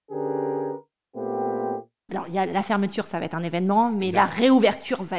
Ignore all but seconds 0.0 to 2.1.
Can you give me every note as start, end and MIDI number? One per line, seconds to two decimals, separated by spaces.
0.11 0.75 50
0.11 0.75 61
0.11 0.75 67
0.11 0.75 68
0.11 0.75 70
0.11 0.75 71
1.16 1.77 46
1.16 1.77 57
1.16 1.77 59
1.16 1.77 60
1.16 1.77 67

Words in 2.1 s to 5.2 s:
Alors, il y a la fermeture, ça va être un événement, mais la réouverture va